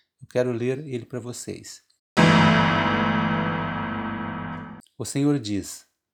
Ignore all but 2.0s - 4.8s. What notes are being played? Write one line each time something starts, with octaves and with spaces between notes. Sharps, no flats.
G1 D2 G#2 E3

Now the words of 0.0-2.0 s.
eu quero ler ele para vocês.